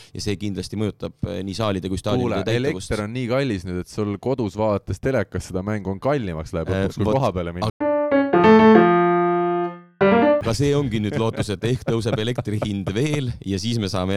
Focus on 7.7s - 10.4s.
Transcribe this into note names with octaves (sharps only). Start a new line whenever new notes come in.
D4
C#4
F3
A3
A3
F3
G3
A#3
D4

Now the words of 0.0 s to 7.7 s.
ja see kindlasti mõjutab nii saalide kui staadionide täituvust. elekter on nii kallis nüüd, et sul kodus vaadates telekas seda mängu on kallimaks läheb lõpuks kui koha peale minna.